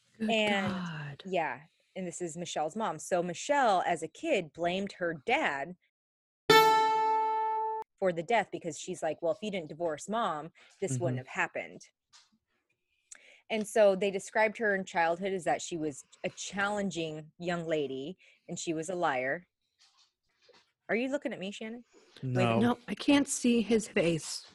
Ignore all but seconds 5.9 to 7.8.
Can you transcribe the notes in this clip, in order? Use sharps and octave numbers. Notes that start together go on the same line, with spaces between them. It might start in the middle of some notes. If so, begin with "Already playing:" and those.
A4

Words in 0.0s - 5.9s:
Good And- God. Yeah. And this is Michelle's mom. So Michelle, as a kid, blamed her dad